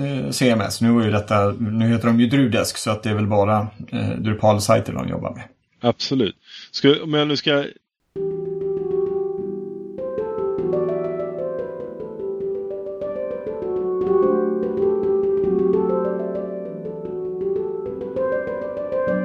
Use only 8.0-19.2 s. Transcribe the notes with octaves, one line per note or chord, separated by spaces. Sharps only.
E3 G3 D4 G4
F#4
G4
G4
F#4
G4
G4
B2 G3 B3 E4
C5
A4
G4
E3 B3 E4 F#4
D5
E5
E5
D5
C5
B4
D3 A3 E4 B4
A4
G4
G4
B4
D5
D5
B2 G3 B3 D5
C5
B4
A4
F#4
F#4
F#4
G4
D3 F#3 A3 D4 C5
B4
G4
A4
G4
G4
G4
F#3 A3 C4 F#4
G4
A4
C5
D5
E5
D5
E3 A3 D4 B4
A4
F#4
F#4
G4
A4
B2 G3 C4 B4
B4
C5
D5
B4
D5
D5
C5
F#3 B3 D4 D5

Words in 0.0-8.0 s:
CMS. Nu, är ju detta, nu heter de ju Drudesk så att det är väl bara Drupal-sajter de jobbar med. Absolut. Ska, om jag nu ska